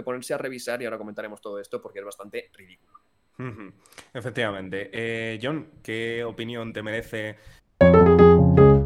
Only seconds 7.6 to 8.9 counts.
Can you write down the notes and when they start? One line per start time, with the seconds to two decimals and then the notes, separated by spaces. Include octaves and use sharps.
7.81 F2 C#5
7.94 A4
8.00 F2
8.06 G#4
8.19 F2 G#4
8.38 C#3
8.57 C#2 G#4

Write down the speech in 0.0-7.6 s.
ponerse a revisar y ahora comentaremos todo esto porque es bastante ridículo. Efectivamente. Eh, John, ¿qué opinión te merece